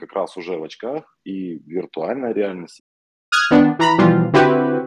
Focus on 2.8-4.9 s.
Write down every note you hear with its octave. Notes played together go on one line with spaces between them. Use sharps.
D#6 F6 F#6 G#6
D#3 B3 D4
E3 A#5 B5
B2 E3 F3 G3 F4
D3 C4 E4 F#4 G4 B4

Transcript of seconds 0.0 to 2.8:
как раз уже в очках и виртуальная реальность,